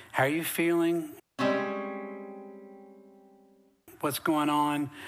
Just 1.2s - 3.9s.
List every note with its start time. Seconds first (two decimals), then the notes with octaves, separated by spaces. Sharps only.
1.39 G3 G#3 C4 C#4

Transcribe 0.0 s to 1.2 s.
how are you feeling?